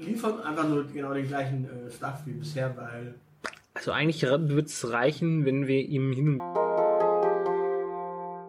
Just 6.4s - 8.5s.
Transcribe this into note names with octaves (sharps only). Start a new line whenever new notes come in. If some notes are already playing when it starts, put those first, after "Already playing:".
Already playing: F3 C4
G#3 A#4
F3 A4
F3 G#4
F3 G4
F3